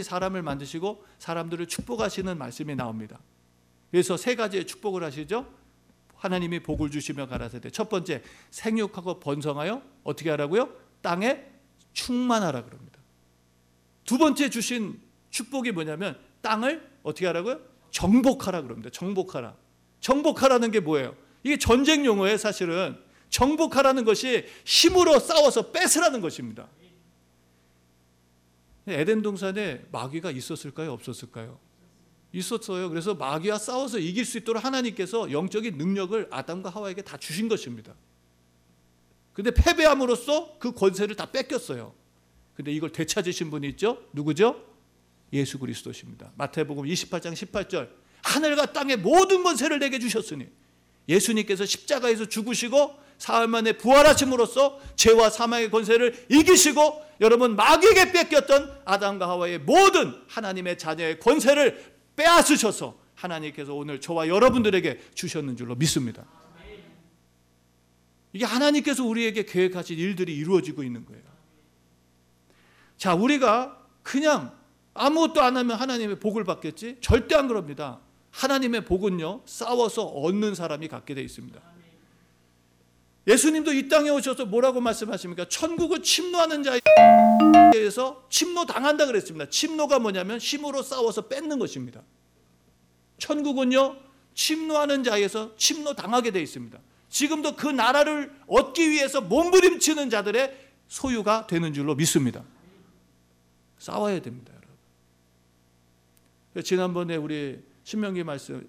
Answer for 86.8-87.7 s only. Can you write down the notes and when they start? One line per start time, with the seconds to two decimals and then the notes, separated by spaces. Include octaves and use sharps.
86.86 D#5
86.97 A3 F5
87.18 A3
87.40 D#4
87.54 F5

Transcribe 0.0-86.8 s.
사람을 만드시고 사람들을 축복하시는 말씀이 나옵니다. 그래서 세 가지의 축복을 하시죠. 하나님이 복을 주시며 가라사대. 첫 번째, 생육하고 번성하여 어떻게 하라고요? 땅에 충만하라 그럽니다. 두 번째 주신 축복이 뭐냐면 땅을 어떻게 하라고요? 정복하라 그럽니다. 정복하라. 정복하라는 게 뭐예요? 이게 전쟁 용어예요, 사실은. 정복하라는 것이 힘으로 싸워서 뺏으라는 것입니다. 에덴 동산에 마귀가 있었을까요? 없었을까요? 있었어요. 그래서 마귀와 싸워서 이길 수 있도록 하나님께서 영적인 능력을 아담과 하와에게 다 주신 것입니다. 근데 패배함으로써 그 권세를 다 뺏겼어요. 근데 이걸 되찾으신 분이 있죠? 누구죠? 예수 그리스도십니다. 마태복음 28장 18절. 하늘과 땅의 모든 권세를 내게 주셨으니 예수님께서 십자가에서 죽으시고 사흘 만에 부활하심으로써 죄와 사망의 권세를 이기시고 여러분 마귀에게 뺏겼던 아담과 하와의 모든 하나님의 자녀의 권세를 빼앗으셔서 하나님께서 오늘 저와 여러분들에게 주셨는 줄로 믿습니다. 이게 하나님께서 우리에게 계획하신 일들이 이루어지고 있는 거예요. 자, 우리가 그냥 아무것도 안 하면 하나님의 복을 받겠지? 절대 안 그럽니다. 하나님의 복은요, 싸워서 얻는 사람이 갖게 되어 있습니다. 예수님도 이 땅에 오셔서 뭐라고 말씀하십니까? 천국은 침노하는 자에